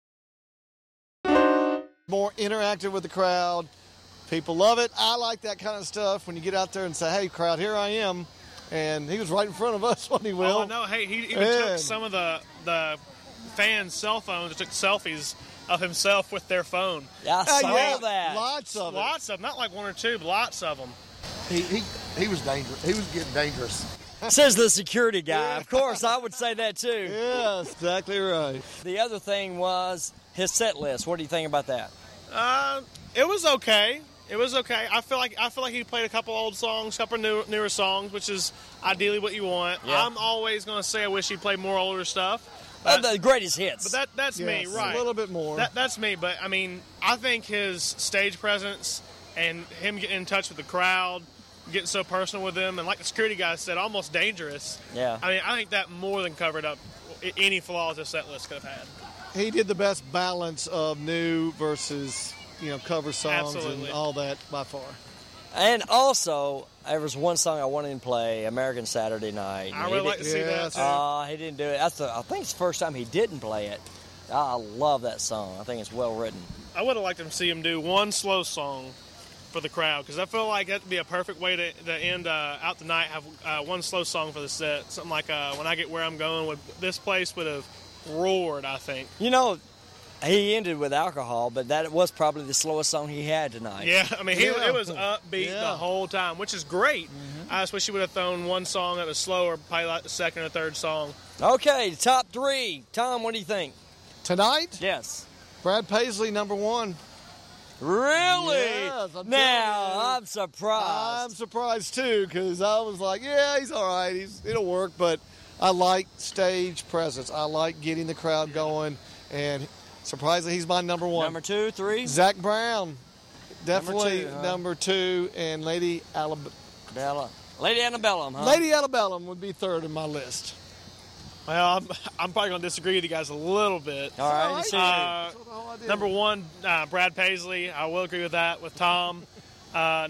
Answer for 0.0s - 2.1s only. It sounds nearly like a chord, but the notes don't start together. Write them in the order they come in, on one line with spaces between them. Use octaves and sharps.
F#4 D4 D#4 C5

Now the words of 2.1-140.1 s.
more interactive with the crowd. People love it. I like that kind of stuff when you get out there and say, "Hey, crowd, here I am," and he was right in front of us, wasn't he, Will? Oh no! Hey, he even Man. took some of the the fans' cell phones took selfies of himself with their phone. Yeah, I Uh, saw yeah, that. Lots of it. Lots of, not like one or two, but lots of them. He, he he was dangerous. He was getting dangerous. Says the security guy. Of course, I would say that too. Yeah, exactly right. The other thing was his set list. What do you think about that? Uh, it was okay. It was okay. I feel like I feel like he played a couple old songs, couple new, newer songs, which is ideally what you want. Yeah. I'm always going to say I wish he played more older stuff. Oh, the greatest hits. But that that's Yes, me, right? A little bit more. That, that's me. But I mean, I think his stage presence and him getting in touch with the crowd, getting so personal with them, and like the security guy said, almost dangerous. Yeah. I mean, I think that more than covered up any flaws this set list could have had. he did the best balance of new versus you know cover songs Absolutely. and all that by far. And also, there was one song I wanted him to play, American Saturday Night. I and would he like to did- see that too. Uh, he didn't do it. That's the, I think it's the first time he didn't play it. I love that song. I think it's well written. I would have liked to see him do one slow song for the crowd because I feel like that'd be a perfect way to, to end uh, out the night. Have uh, one slow song for the set, something like uh, "When I Get Where I'm Going." Would this place would have roared? I think. You know, he ended with alcohol, but that was probably the slowest song he had tonight. Yeah, I mean, he, Yeah. it was upbeat Yeah. the whole time, which is great. Mm-hmm. I just wish he would have thrown one song that was slower, probably like the second or third song. Okay, top three. Tom, what do you think? Tonight, Yes. Brad Paisley number one. Really? Yes, I'm now. I'm surprised. I'm surprised too because I was like, yeah, he's all right. He's it'll work, but I like stage presence. I like getting the crowd going, and surprisingly, he's my number one. Number two, three. Zac Brown, definitely two, number two, and Lady Alabama. Bella. Lady Antebellum, huh? Lady Alabama would be third in my list. Well, I'm, I'm probably going to disagree with you guys a little bit. All right, let's. Uh, number one, uh, Brad Paisley. I will agree with that with Tom. Uh,